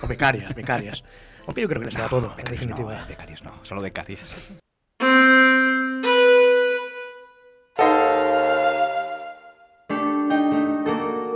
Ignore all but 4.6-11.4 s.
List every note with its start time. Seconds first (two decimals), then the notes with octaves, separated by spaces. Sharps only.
5.00 C4
6.03 B4
7.79 D#2 D#4 A4 B4 D#5 F5 F#5
9.89 A3 D4 G4 A4
10.30 D#4 G5
10.51 A3 D#4
10.86 A#3 F#4 A4